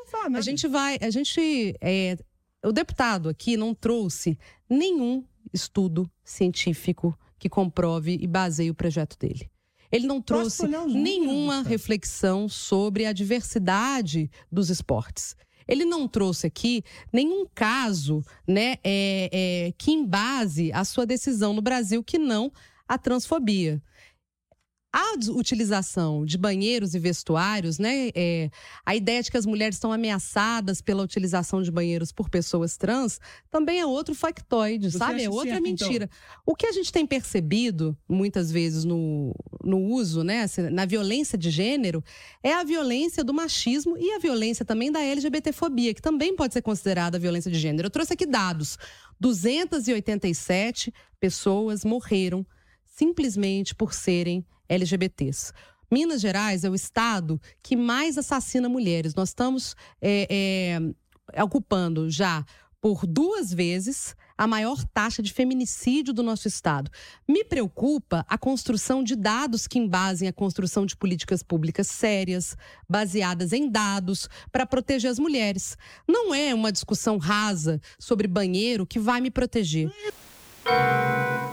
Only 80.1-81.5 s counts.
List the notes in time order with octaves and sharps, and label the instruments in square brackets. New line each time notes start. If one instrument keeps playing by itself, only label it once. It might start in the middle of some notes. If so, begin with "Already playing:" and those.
[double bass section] C2 C#3 A3 [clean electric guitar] C4 F#4 [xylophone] A#4 F#5 [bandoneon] B4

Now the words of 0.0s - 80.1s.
A gente vai. A gente. É, o deputado aqui não trouxe nenhum estudo científico que comprove e baseie o projeto dele. Ele não trouxe nenhuma reflexão sobre a diversidade dos esportes. Ele não trouxe aqui nenhum caso né, é, é, que embase a sua decisão no Brasil que não a transfobia. Utilização de banheiros e vestuários, né? É, a ideia de que as mulheres estão ameaçadas pela utilização de banheiros por pessoas trans também é outro factoide, Você sabe? É outra certo, mentira. Então? O que a gente tem percebido muitas vezes no, no uso, né? Na violência de gênero, é a violência do machismo e a violência também da LGBTfobia, que também pode ser considerada violência de gênero. Eu trouxe aqui dados: 287 pessoas morreram simplesmente por serem LGBTs. Minas Gerais é o estado que mais assassina mulheres. Nós estamos é, é, ocupando já por duas vezes a maior taxa de feminicídio do nosso Estado. Me preocupa a construção de dados que embasem a construção de políticas públicas sérias, baseadas em dados, para proteger as mulheres. Não é uma discussão rasa sobre banheiro que vai me proteger.